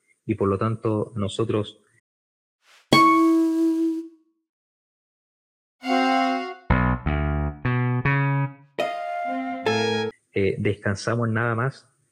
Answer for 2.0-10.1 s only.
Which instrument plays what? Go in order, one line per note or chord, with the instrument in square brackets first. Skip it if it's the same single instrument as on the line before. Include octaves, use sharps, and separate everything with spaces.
[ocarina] E4 [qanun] C#6
[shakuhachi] C4 [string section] F#4 F5 F#5
[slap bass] B1
D2
B2
C#3
[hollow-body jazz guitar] D#5 [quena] F5
[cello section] C4
[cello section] A2 A#4 [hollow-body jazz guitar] A4 [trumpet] G#5